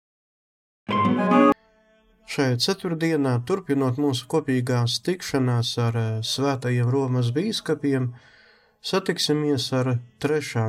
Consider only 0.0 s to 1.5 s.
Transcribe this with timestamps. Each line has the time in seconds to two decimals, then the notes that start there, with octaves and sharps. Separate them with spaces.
0.89 G#2 B4 C6
1.05 F#3 B3
1.18 G#3 G#5
1.31 B3 D4 G#4 C#5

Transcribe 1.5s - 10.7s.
Šajā ceturtdienā, turpinot mūsu kopīgās tikšanās ar eh, svētajiem Romas bīskapiem, satiksimies ar 3.